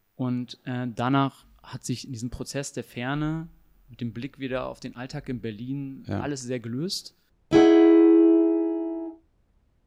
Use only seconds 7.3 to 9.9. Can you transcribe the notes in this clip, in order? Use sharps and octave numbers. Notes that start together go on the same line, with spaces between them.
D#4 E4 G#4 F#5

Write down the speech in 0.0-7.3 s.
Und äh, danach hat sich in diesem Prozess der Ferne mit dem Blick wieder auf den Alltag in Berlin alles sehr gelöst.